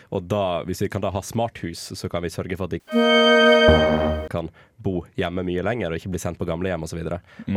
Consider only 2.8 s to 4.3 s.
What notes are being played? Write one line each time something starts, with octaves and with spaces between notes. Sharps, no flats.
A#3 D#5 G6 C#7
D#2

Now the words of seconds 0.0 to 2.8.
Og da, hvis vi kan da ha smarthus, så kan vi sørge for at de